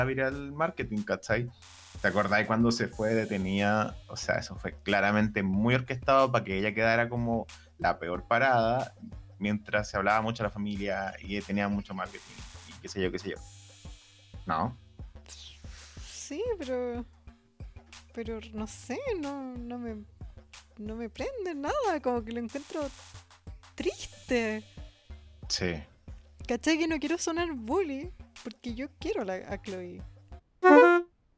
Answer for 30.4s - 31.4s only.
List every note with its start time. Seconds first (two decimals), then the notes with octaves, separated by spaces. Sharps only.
30.64 F#4
30.70 D4
30.76 B4
30.82 F4